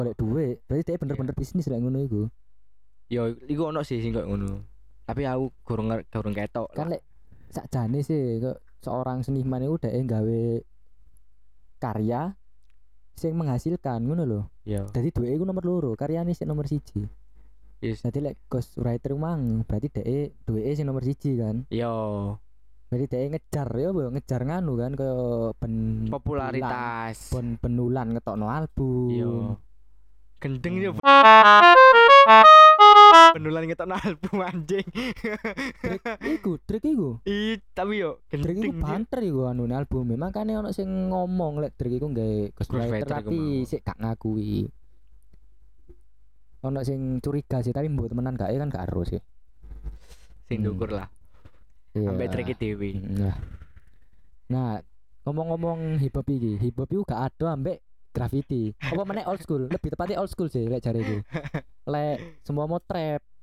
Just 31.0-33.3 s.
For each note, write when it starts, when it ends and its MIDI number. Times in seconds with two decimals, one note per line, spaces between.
31.06 31.18 61
31.23 31.41 57
31.43 31.56 56
31.61 31.71 65
31.75 31.93 72
31.94 32.08 70
32.08 32.22 73
32.28 32.43 57
32.43 32.71 75
32.80 32.92 68
32.94 33.10 68
33.12 33.27 64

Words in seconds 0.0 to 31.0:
golek duit. Berarti dia bener-bener bisnis lek ngono iku. Yo iku ono sih sing koyo ngono. Tapi aku kurang kurang ketok. kan lek sakjane sih kok seorang seniman itu udah gawe karya sing menghasilkan ngono lho. yo. Jadi duwe iku nomor loro, karyane sing nomor siji. Yes. Jadi lek ghost writer mang berarti dhek duwe sing nomor siji kan. Yo. Berarti dhek ngejar ya ngejar nganu kan kaya ben Popularitas. ben benulan ngetokno album. Yo. Gendeng yo Hmm.